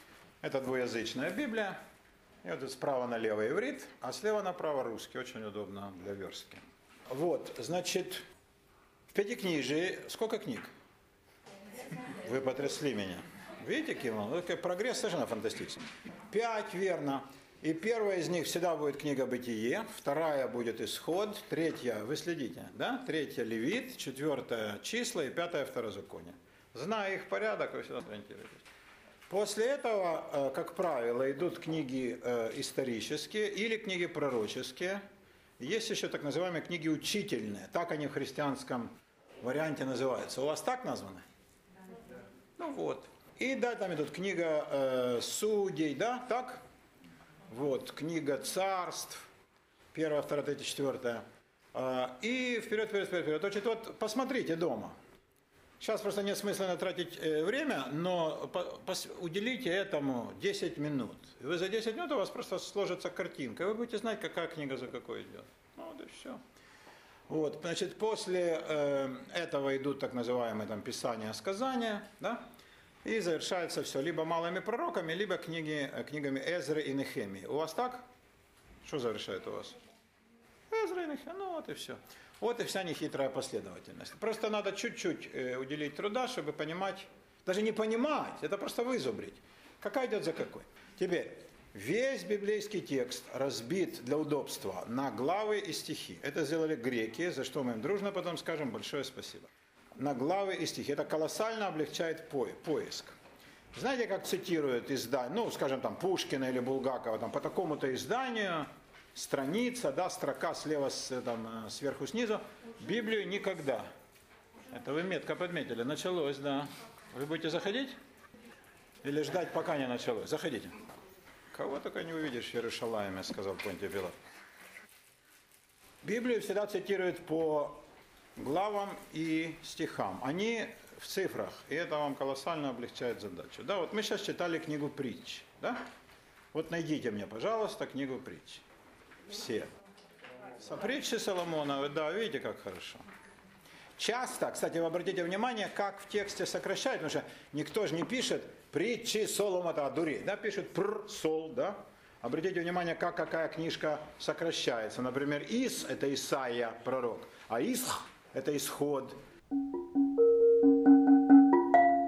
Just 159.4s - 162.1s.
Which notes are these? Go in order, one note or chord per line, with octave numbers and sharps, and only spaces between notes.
C#4
F4
C#4
A#4
A#4
C#4
C#4
C#4
C#4
F4
F5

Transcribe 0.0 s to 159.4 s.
Это двуязычная Библия. И вот справа налево иврит, а слева направо русский. Очень удобно для верстки. Вот, значит, Пятикнижие, сколько книг? Вы потрясли меня. Видите, Кимон? Ну, прогресс совершенно фантастичный. Пять, верно. И первая из них всегда будет книга Бытие, вторая будет Исход, третья, вы следите, да? Третья Левит, четвертая Числа и пятая Второзаконие. Зная их порядок, вы всегда ориентируетесь. После этого, э, как правило, идут книги э, исторические или книги пророческие. Есть еще так называемые книги учительные. Так они в христианском варианте называются. У вас так названы? Ну вот. И да, там идут книга э, судей, да, так? Вот, книга царств, первая, вторая, третья, четвертая. Э, и вперед, вперед, вперед, вперед. Значит, вот посмотрите дома. Сейчас просто нет смысла тратить э, время, но уделите этому 10 минут. И вы за 10 минут у вас просто сложится картинка, и вы будете знать, какая книга за какой идет. Ну вот и все. Вот, значит, после э, этого идут так называемые там писания, сказания, да, и завершается все либо малыми пророками, либо книги, э, книгами Эзры и Нехемии. У вас так? Что завершает у вас? Эзра и Нехемия, ну вот и все. Вот и вся нехитрая последовательность. Просто надо чуть-чуть э, уделить труда, чтобы понимать, даже не понимать, это просто вызубрить, какая идет за какой. Теперь, Весь библейский текст разбит для удобства на главы и стихи. Это сделали греки, за что мы им дружно потом скажем большое спасибо. На главы и стихи. Это колоссально облегчает поиск. Знаете, как цитируют издание, ну, скажем, там, Пушкина или Булгакова, там, по такому-то изданию, страница, да, строка слева, там, сверху, снизу, Библию никогда. Это вы метко подметили. Началось, да. Вы будете заходить? Или ждать, пока не началось? Заходите. Кого только не увидишь в Иерушалайме, сказал Понтий Пилат. Библию всегда цитируют по главам и стихам. Они в цифрах, и это вам колоссально облегчает задачу. Да, вот мы сейчас читали книгу притч, да? Вот найдите мне, пожалуйста, книгу притч. Все. Со притчи Соломона, да, видите, как хорошо. Часто, кстати, вы обратите внимание, как в тексте сокращают, потому что никто же не пишет притчи Соломона дури, да, пишет пр, сол, да. Обратите внимание, как какая книжка сокращается. Например, Ис– это Исаия, пророк, а Исх– это Исход.